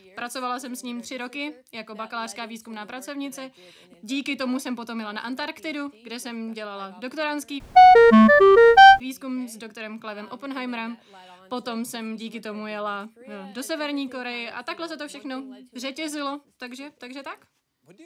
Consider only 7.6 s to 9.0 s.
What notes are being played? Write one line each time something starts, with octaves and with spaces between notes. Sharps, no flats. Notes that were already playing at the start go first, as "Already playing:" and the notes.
F#5
A#4
A3
D5
G4
A#4
G5